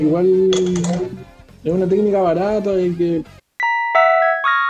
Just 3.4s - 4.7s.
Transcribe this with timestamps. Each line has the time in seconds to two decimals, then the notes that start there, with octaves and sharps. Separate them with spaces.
3.60 A#5 B6
3.95 E5 F#5 E6 B6
4.22 G#6
4.44 C#6 D#6 F6 A#6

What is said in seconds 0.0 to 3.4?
igual es una técnica barata y que